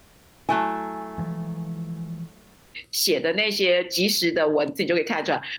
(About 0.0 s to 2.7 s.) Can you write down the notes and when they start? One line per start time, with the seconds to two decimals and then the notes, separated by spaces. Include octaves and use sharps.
0.49 F#3 A3 E4 G#5
1.18 E3 F3 G#3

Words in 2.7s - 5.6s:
写的那些即时的文字，你就可以看出来，